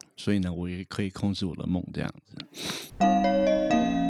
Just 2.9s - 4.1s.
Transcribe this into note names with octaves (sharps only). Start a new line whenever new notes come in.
G3 C4 D#4 F5
C#5
D#5
F3 A#3 C#4 F5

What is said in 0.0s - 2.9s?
所以呢，我也可以控制我的梦这样子。